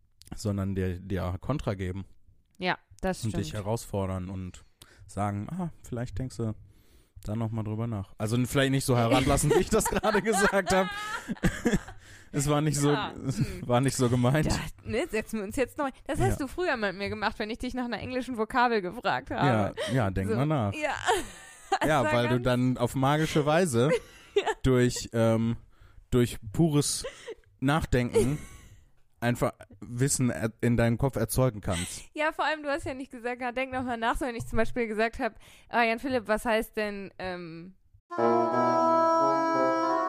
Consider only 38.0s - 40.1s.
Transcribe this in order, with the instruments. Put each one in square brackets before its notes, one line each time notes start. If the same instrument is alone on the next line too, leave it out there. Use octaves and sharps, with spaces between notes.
[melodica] F4
[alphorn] A#2 [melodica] E4
[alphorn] B2 [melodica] E4
[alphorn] C#3
C3
[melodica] F4
F#4